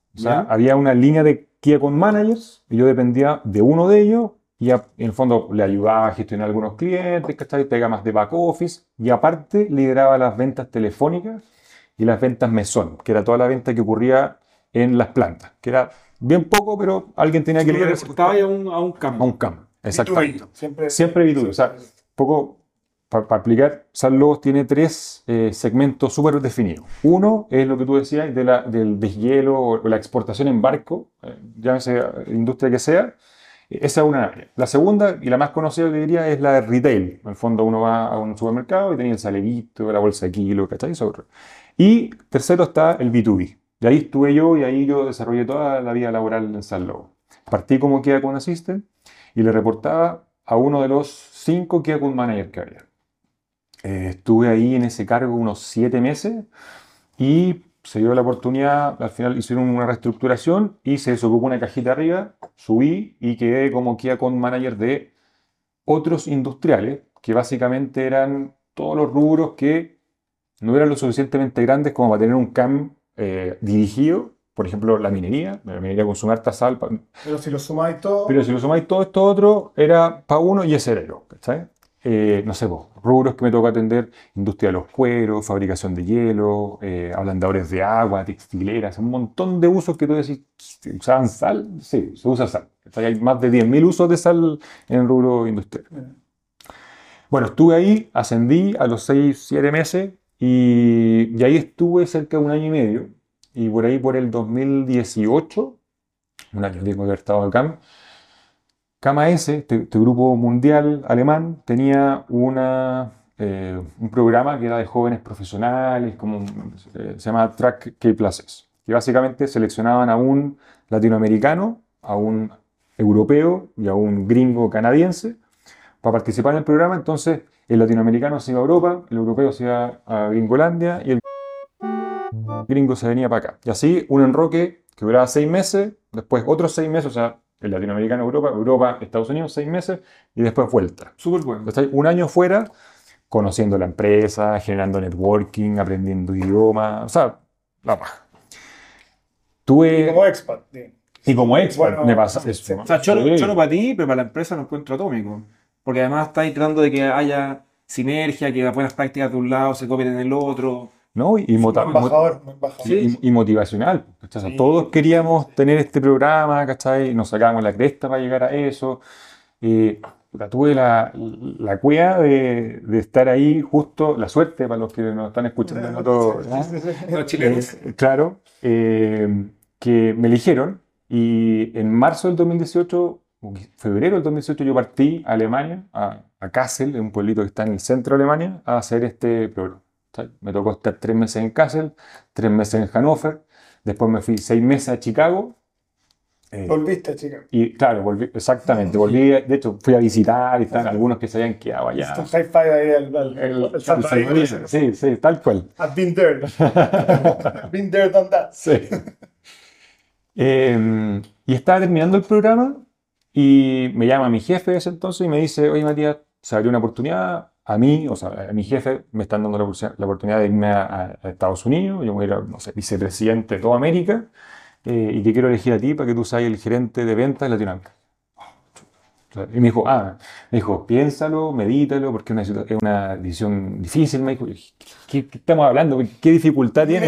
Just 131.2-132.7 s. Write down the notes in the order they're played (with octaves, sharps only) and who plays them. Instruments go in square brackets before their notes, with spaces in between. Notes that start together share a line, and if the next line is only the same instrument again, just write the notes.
[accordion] C#5 C#6
[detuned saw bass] A3 [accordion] F#4 G4 F#5
[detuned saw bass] A2
[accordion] F3 D4 D6